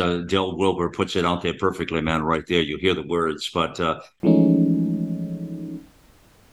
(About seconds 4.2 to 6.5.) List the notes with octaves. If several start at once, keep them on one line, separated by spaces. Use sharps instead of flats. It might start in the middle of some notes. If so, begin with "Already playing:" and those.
E3 F3 G#3 A3 C#4 D#4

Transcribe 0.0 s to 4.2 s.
Uh, Del Wilber puts it out there perfectly, man. Right there, you hear the words, but uh,